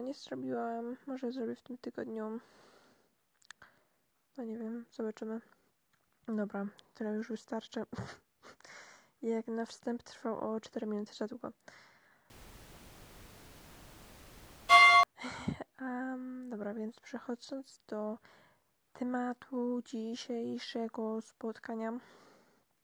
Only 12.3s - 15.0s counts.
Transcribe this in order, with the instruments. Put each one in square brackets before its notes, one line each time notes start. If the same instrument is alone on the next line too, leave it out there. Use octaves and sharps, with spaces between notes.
[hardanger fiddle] F5 [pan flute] C#6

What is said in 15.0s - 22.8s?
Um, dobra, więc przechodząc do tematu dzisiejszego spotkania,